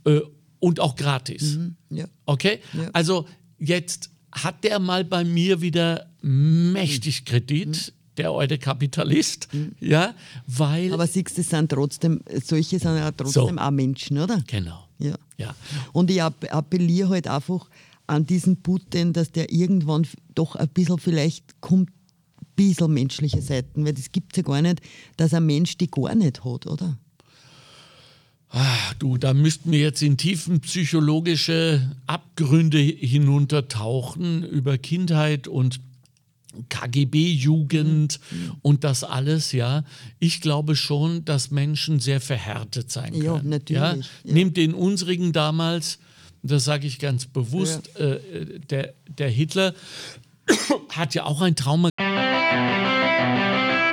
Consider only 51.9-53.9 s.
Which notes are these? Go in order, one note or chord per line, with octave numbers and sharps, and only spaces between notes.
G3
C4
E4
B2
G3
C4
E4
B2
G3
C4
E4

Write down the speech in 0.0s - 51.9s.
äh, und auch gratis. Mhm. Ja. Okay, ja. also jetzt hat der mal bei mir wieder mächtig Kredit. Der alte Kapitalist, mhm. ja, weil. Aber siehst du, sind trotzdem, solche sind ja trotzdem so. auch Menschen, oder? Genau. Ja. ja. Und ich appelliere halt einfach an diesen Putin, dass der irgendwann doch ein bisschen vielleicht kommt bisschen menschliche Seiten, weil das gibt es ja gar nicht, dass ein Mensch die gar nicht hat, oder? Ach, du, da müssten wir jetzt in tiefen psychologische Abgründe hinuntertauchen über Kindheit und KGB-Jugend mhm. und das alles, ja. Ich glaube schon, dass Menschen sehr verhärtet sein können. Ja, natürlich. Ja? Ja. Nehmt den unsrigen damals, das sage ich ganz bewusst, ja. äh, der, der Hitler hat ja auch ein Trauma